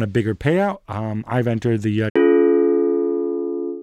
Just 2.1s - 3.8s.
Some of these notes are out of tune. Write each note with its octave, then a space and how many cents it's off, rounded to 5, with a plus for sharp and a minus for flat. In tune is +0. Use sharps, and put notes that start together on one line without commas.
C#4 +30 F4 +0 A4 -40